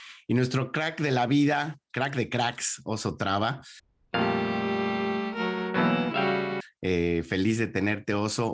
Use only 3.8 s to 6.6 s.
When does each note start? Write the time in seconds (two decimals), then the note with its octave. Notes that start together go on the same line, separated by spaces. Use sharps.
4.14 F2 A#2 G3 A3 G4 F5
5.36 F#3 A3 A#4
5.74 B1 B2 E3 F#3 A#3 E4
6.14 C#3 G3 F#4 E5 F5 G5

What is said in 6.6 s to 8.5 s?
Eh, feliz de tenerte, Oso.